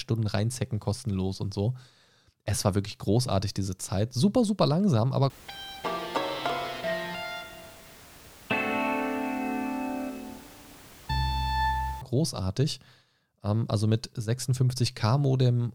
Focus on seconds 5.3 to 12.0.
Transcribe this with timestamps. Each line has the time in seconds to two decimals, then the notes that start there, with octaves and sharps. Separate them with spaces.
5.50 G5
5.85 E3 F3 A#3 G4
6.15 F#3 D#4 C5 C#5 E5
6.46 B3 F4
6.84 F3 E5 A#6
7.15 F5 F7
8.51 A3 C4 D4 F#4 A4
11.10 C2 A5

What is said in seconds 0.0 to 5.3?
Stunden reinzecken, kostenlos und so. Es war wirklich großartig, diese Zeit. Super, super langsam, aber